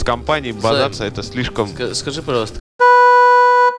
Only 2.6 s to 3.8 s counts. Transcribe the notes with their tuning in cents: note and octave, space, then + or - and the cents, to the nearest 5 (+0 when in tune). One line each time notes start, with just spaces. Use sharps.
B4 -5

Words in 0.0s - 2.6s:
компанией базаться это слишком... Ска- Скажи, пожалуйста,